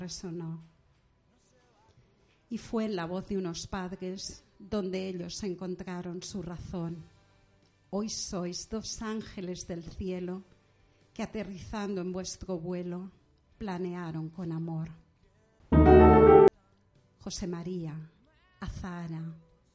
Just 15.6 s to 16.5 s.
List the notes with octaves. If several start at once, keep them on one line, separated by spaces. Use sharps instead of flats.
D#2 D#3 A3 D#4
F#4
A4
A4
G4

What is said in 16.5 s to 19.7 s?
José María, Azara,